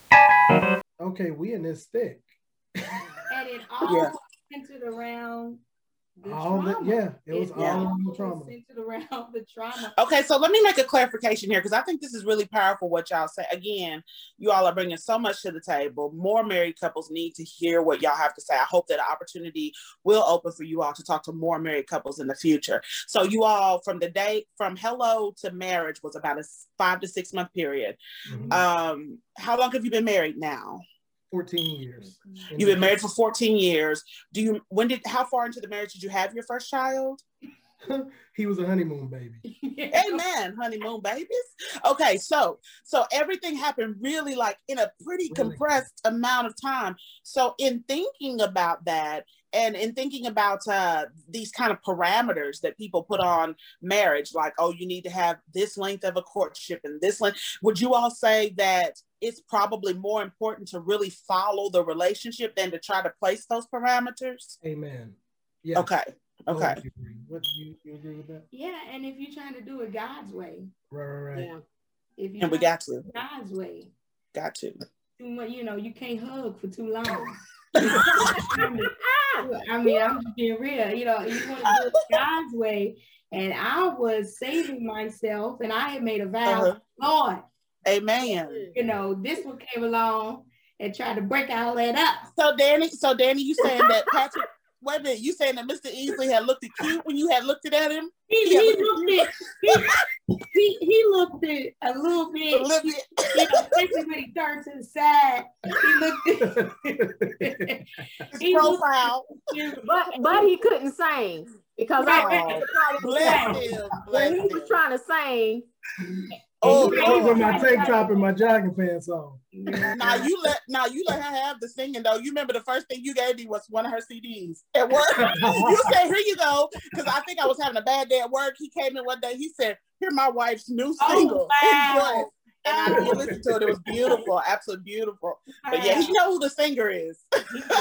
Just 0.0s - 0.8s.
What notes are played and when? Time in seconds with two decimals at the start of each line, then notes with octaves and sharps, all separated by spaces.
0.12 D5 G#5 A5 B5
0.29 G#5 B5
0.49 D#3 F#3 A#3
0.62 F#3 G3 C5